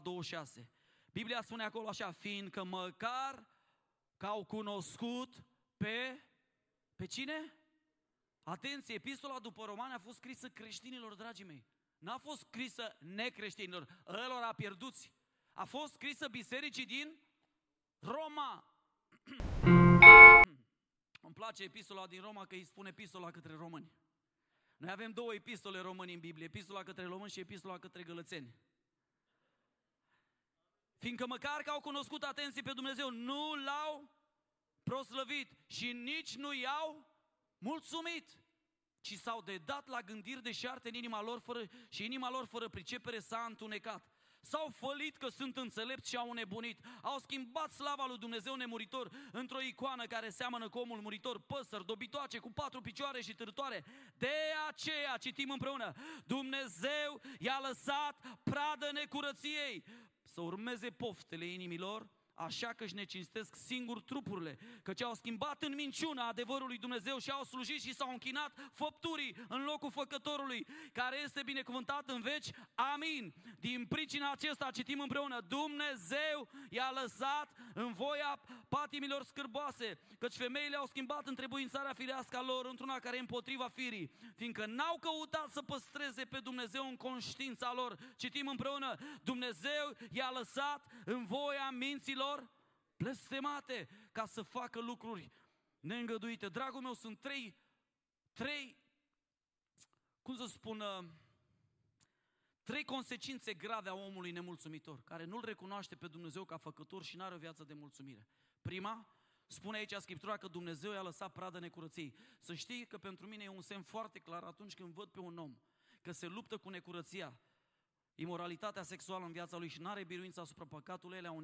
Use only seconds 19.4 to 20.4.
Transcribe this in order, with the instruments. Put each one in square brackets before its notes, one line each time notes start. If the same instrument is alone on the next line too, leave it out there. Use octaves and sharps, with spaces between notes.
[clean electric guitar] C2 F3
[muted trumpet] F4 [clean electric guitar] A4 G#5 [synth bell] C#7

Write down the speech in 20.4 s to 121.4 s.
Îmi place epistola din Roma că îi spune epistola către români. Noi avem două epistole români în Biblie, epistola către români și epistola către gălățeni. Fiindcă măcar că au cunoscut atenție pe Dumnezeu, nu l-au proslăvit și nici nu i-au mulțumit, ci s-au dedat la gândiri de șarte în inima lor fără, și inima lor fără pricepere s-a întunecat. S-au fălit că sunt înțelepți și au nebunit. Au schimbat slava lui Dumnezeu nemuritor într-o icoană care seamănă cu omul muritor, păsări, dobitoace, cu patru picioare și târtoare. De aceea citim împreună, Dumnezeu i-a lăsat pradă necurăției să urmeze poftele inimilor așa că își necinstesc singur trupurile, căci au schimbat în minciuna adevărului Dumnezeu și au slujit și s-au închinat făpturii în locul făcătorului, care este binecuvântat în veci. Amin. Din pricina acesta citim împreună, Dumnezeu i-a lăsat în voia patimilor scârboase, căci femeile au schimbat întrebuințarea firească a lor într-una care e împotriva firii, fiindcă n-au căutat să păstreze pe Dumnezeu în conștiința lor. Citim împreună, Dumnezeu i-a lăsat în voia minților blestemate ca să facă lucruri neîngăduite. Dragul meu, sunt trei, trei, cum să spun, uh, trei consecințe grave a omului nemulțumitor, care nu-L recunoaște pe Dumnezeu ca făcător și nu are o viață de mulțumire. Prima, Spune aici Scriptura că Dumnezeu i-a lăsat pradă necurăției. Să știi că pentru mine e un semn foarte clar atunci când văd pe un om că se luptă cu necurăția, imoralitatea sexuală în viața lui și nu are biruința asupra păcatului, ele un